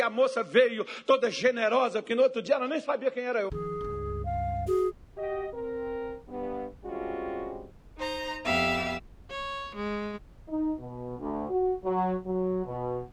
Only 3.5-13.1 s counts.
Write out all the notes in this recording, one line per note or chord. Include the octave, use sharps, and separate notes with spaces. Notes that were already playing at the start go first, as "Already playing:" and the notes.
D#3 F3 G#4
C#2 G2
F5
F#4 G#4
F#4 G4 D#5
C4 A#4
G2 B3
G3 G#3 C4 C#4 F4 F#4
D#4 C5 A#5
F2 B3 G4 E5 F5 E6
C#5
G#3
D#4
B2
D2
F#4
F#3
F#3
B2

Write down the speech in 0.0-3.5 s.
A moça veio toda generosa, porque no outro dia ela nem sabia quem era eu,